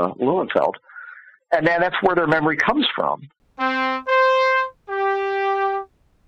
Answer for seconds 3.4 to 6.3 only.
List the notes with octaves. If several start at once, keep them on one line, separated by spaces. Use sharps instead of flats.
C4
C5
G4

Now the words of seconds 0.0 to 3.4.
uh, Lilienfeld. And then that's where their memory comes from.